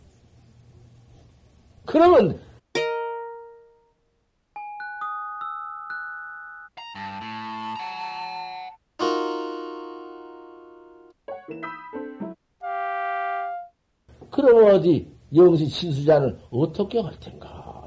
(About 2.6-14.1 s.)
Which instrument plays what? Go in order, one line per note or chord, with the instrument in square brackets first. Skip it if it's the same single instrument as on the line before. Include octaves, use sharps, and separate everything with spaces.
[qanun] A#4 D#5
[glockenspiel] G#5
F#6
D#6
E6
F#6
[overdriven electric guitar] A#5
[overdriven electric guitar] G2 [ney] A5
[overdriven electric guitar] A2
F#5 A#5
[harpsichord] D#4 F4 F#4 A#4
[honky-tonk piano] C#5 F#5
E3 A#3 E7
B5 D#6 E6 G6 B6
C4 D4 A4
F#3 E4
[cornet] G4 [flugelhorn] F5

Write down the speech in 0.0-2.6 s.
그러면,